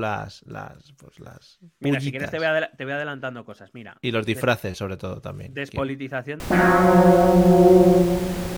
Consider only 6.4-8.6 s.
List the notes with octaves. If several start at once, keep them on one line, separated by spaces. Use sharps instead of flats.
F3 F#3